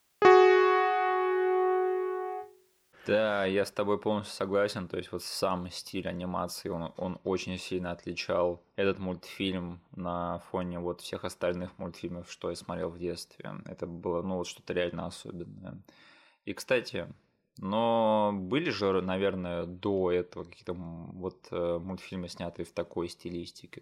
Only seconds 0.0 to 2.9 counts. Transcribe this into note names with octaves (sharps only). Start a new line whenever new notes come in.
F#4 G#4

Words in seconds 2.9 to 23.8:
Да, я с тобой полностью согласен. То есть вот сам стиль анимации, он, он очень сильно отличал этот мультфильм на фоне вот всех остальных мультфильмов, что я смотрел в детстве. Это было, ну, вот что-то реально особенное. И, кстати, но были же, наверное, до этого какие-то вот э, мультфильмы, снятые в такой стилистике.